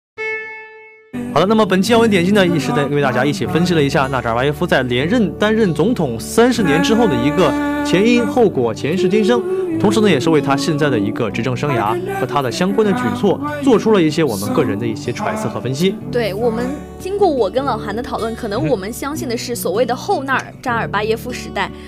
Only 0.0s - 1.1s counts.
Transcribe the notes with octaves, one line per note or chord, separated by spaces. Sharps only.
A4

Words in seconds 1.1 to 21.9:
好的，那么本期要闻点击呢，也是在为大家一起分析了一下纳扎尔巴耶夫在连任担任总统三十年之后的一个前因后果、前世今生，同时呢，也是为他现在的一个执政生涯和他的相关的举措做出了一些我们个人的一些揣测和分析。对我们经过我跟老韩的讨论，可能我们相信的是，所谓的后纳尔扎尔巴耶夫时代，